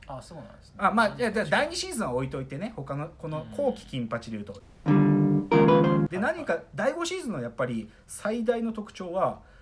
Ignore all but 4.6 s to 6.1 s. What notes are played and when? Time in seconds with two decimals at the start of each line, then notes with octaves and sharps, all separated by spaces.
4.86 D#2 D3 G3
5.52 D#2 C#3 F3 G#3 A#4
5.68 B4
5.84 C5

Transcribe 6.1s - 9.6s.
ではい何か第5シーズンのやっぱり最大の特徴は